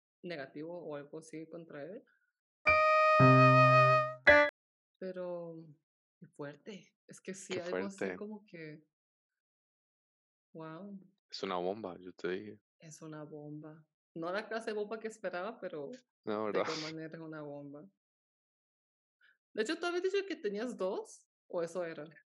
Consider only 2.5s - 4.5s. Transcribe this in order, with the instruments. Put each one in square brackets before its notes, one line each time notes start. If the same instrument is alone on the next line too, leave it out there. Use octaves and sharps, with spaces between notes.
[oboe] D#5 [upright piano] D7
[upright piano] C3
[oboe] D4 [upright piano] D5 G#6 B6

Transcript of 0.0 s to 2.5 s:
negativo o algo así contra él,